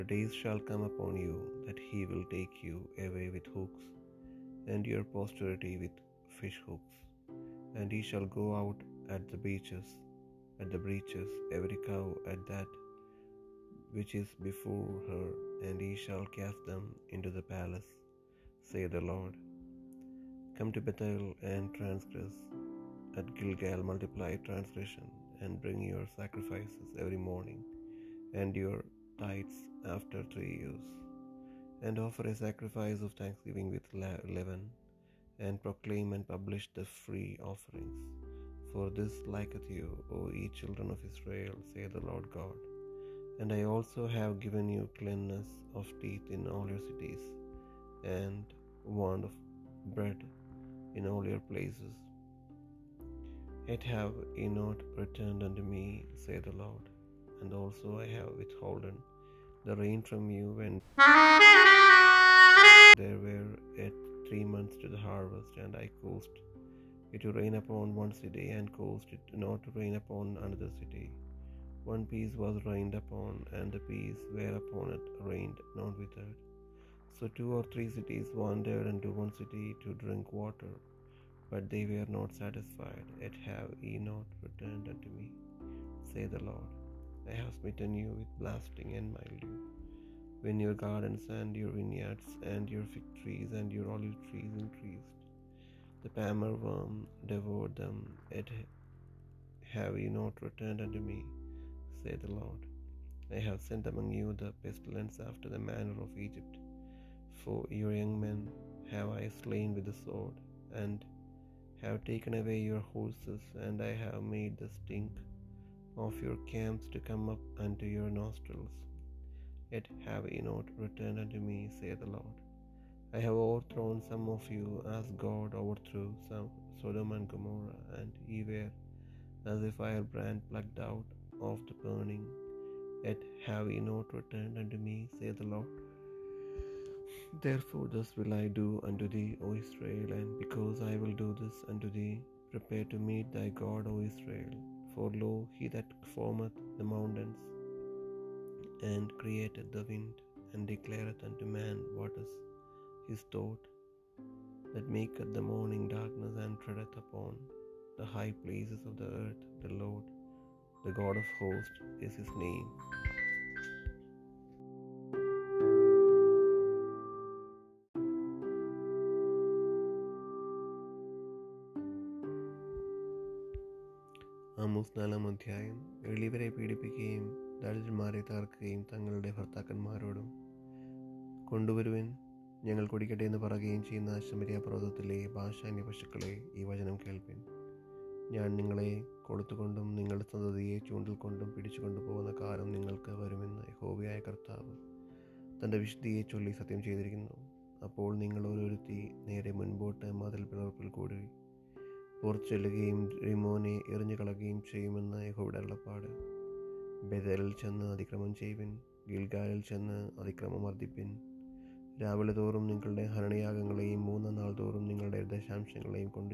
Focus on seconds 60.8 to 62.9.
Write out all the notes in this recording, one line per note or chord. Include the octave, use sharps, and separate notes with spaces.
C#4
D4
D#4
G#4
F#4
G4
F#4
G4
G#4